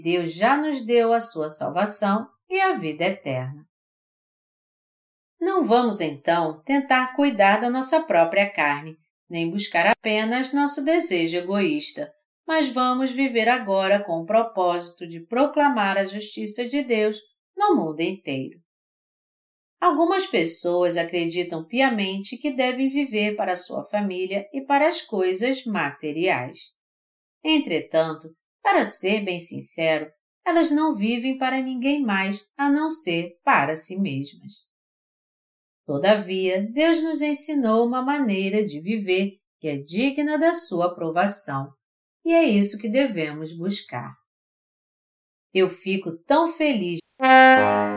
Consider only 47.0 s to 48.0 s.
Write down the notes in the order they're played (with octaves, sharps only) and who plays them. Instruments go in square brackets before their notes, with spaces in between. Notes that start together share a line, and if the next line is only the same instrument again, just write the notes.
[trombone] C4
G#2